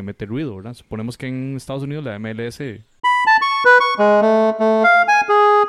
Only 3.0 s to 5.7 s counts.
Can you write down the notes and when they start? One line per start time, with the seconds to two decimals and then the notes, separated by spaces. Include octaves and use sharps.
3.04 B5
3.27 A5
3.42 C#6
3.65 B4
3.80 C#6
3.99 G#3
4.21 A3
4.60 A3
4.84 F5
5.08 G#5
5.29 G#4